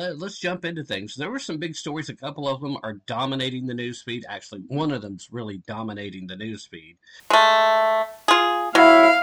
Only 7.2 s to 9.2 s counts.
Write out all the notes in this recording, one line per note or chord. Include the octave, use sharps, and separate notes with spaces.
G#3 A3
F4 G#4
F#3 E4 F5